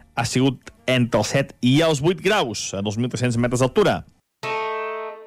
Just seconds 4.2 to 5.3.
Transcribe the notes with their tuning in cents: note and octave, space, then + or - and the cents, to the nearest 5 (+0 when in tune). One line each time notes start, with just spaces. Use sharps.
A3 +0 D#4 +0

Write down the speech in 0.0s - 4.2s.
ha sigut entre els 7 i els 8 graus a 2.300 metres d'altura.